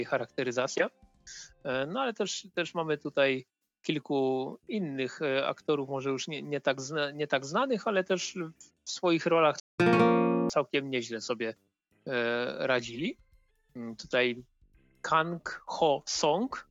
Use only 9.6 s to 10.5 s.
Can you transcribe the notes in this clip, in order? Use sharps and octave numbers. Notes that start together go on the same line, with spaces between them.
F3
A#3
C#4
A#3